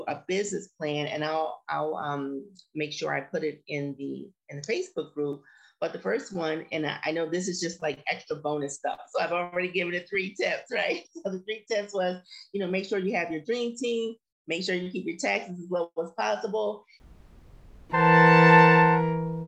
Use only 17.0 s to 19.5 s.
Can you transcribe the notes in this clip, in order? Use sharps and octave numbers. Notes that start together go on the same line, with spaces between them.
E3 A#4 C5 F#5 A5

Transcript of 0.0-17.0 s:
a business plan, and I'll I'll um, make sure I put it in the in the Facebook group. But the first one, and I, I know this is just like extra bonus stuff. So I've already given it three tips, right? So the three tips was, you know, make sure you have your dream team, make sure you keep your taxes as low as possible,